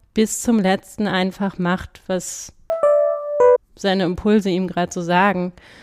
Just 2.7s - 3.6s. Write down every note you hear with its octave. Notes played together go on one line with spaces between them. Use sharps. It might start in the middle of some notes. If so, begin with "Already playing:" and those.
Already playing: E5
D5
B4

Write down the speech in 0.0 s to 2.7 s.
bis zum letzten einfach macht, was